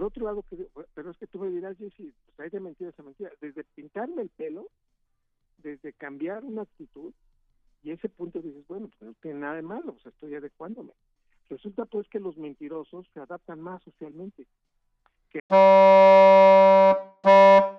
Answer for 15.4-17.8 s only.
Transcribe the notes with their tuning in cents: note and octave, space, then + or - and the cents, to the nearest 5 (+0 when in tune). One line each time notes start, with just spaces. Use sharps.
G3 -30
G3 -5